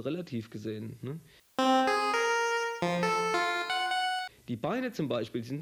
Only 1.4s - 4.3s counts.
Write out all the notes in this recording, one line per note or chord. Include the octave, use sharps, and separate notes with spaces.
C4
G#4
A#4
F3
A4
F4
F#5
F#5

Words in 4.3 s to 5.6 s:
Die Beine zum Beispiel sind